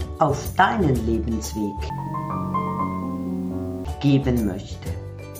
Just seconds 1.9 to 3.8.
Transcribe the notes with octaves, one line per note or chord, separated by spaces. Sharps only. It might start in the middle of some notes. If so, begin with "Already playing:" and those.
Already playing: F#1 A5
A#5
D#3
C6
F#2 D6
A3 C6
A#5
F#2 C6
C4
F#3
F#2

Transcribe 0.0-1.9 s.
auf deinen Lebensweg